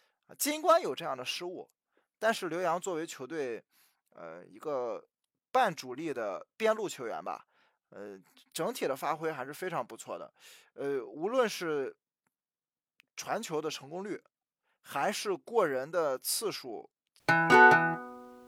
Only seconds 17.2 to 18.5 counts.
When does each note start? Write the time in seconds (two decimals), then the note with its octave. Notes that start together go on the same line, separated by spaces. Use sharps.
17.28 E3
17.50 B3 F#4 A4
17.71 E3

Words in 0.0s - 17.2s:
啊。尽管有这样的失误，但是刘洋作为球队呃一个半主力的边路球员吧。呃，整体的发挥还是非常不错的。呃，无论是传球的成功率，还是过人的次数、